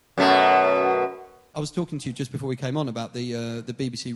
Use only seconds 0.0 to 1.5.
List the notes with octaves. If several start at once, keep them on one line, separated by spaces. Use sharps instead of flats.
F#2 B2 A3